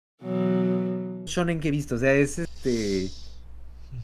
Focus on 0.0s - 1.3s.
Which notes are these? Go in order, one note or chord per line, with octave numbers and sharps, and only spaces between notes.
B2 E3 F#3